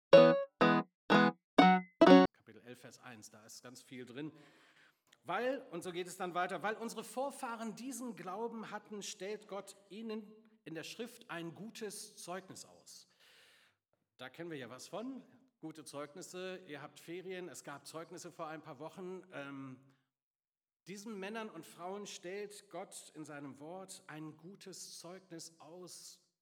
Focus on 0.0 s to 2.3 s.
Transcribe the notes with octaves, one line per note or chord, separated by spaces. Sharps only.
E3 B3 C#5
E3 G#3 B3
E3 G#3 B3
F#3 C#4 F#5
E4
F#3 C#4 F#4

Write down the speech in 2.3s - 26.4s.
Kapitel 11, Vers 1, da ist ganz viel drin. Weil, und so geht es dann weiter, weil unsere Vorfahren diesen Glauben hatten, stellt Gott ihnen in der Schrift ein gutes Zeugnis aus. Da kennen wir ja was von gute Zeugnisse, ihr habt Ferien, es gab Zeugnisse vor ein paar Wochen. Ähm, diesen Männern und Frauen stellt Gott in seinem Wort ein gutes Zeugnis aus,